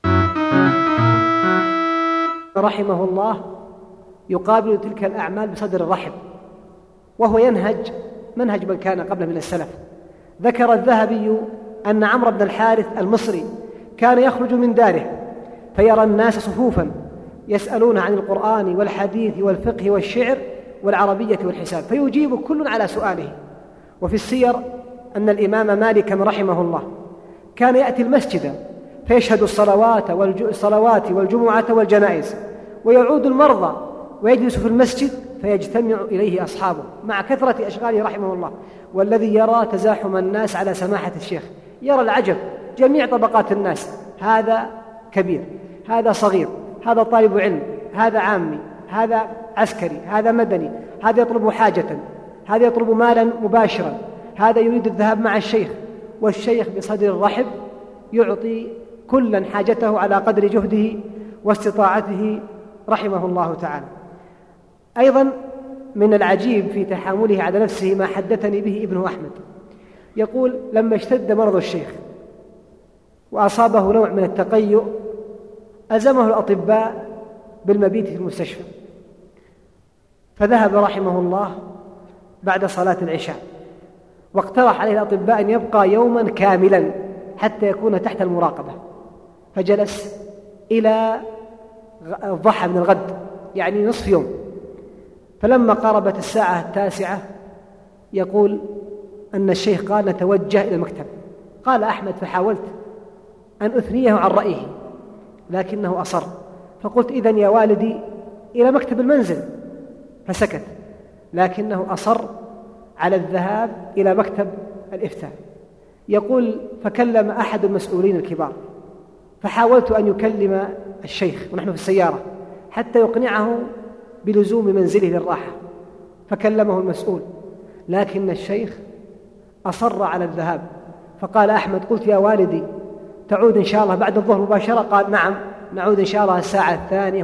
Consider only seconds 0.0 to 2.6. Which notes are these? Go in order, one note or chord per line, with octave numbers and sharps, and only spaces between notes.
F#2 E4
D#4
C#3 F#3
E4
D#4
A#2 E4
F#3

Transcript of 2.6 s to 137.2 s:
رحمه الله يقابل تلك الأعمال بصدر رحب وهو ينهج منهج من كان قبله من السلف. ذكر الذهبي أن عمرو بن الحارث المصري كان يخرج من داره فيرى الناس صفوفا يسألون عن القرآن والحديث والفقه والشعر والعربية والحساب فيجيب كل على سؤاله. وفي السير أن الإمام مالكا رحمه الله كان يأتي المسجد فيشهد الصلوات والصلوات والجمعة والجنائز ويعود المرضى ويجلس في المسجد فيجتمع إليه أصحابه مع كثرة أشغاله رحمه الله. والذي يرى تزاحم الناس على سماحة الشيخ يرى العجب. جميع طبقات الناس هذا كبير هذا صغير هذا طالب علم هذا عامي هذا عسكري هذا مدني هذا يطلب حاجة هذا يطلب مالا مباشرا هذا يريد الذهاب مع الشيخ والشيخ بصدر رحب يعطي كلا حاجته على قدر جهده واستطاعته رحمه الله تعالى. أيضا من العجيب في تحامله على نفسه ما حدثني به ابنه أحمد. يقول لما اشتد مرض الشيخ وأصابه نوع من التقيؤ ألزمه الأطباء بالمبيت في المستشفى. فذهب رحمه الله بعد صلاة العشاء واقترح عليه الأطباء أن يبقى يوما كاملا حتى يكون تحت المراقبة فجلس إلى الضحى من الغد يعني نصف يوم. فلما قاربت الساعة التاسعة يقول أن الشيخ قال نتوجه إلى المكتب قال أحمد فحاولت أن أثنيه عن رأيه لكنه أصر فقلت إذن يا والدي إلى مكتب المنزل فسكت لكنه أصر على الذهاب إلى مكتب الإفتاء. يقول فكلم أحد المسؤولين الكبار فحاولت أن يكلم الشيخ ونحن في السيارة حتى يقنعه بلزوم منزله للراحة فكلمه المسؤول. لكن الشيخ أصر على الذهاب فقال أحمد قلت يا والدي تعود إن شاء الله بعد الظهر مباشرة؟ قال نعم نعود إن شاء الله الساعة الثانية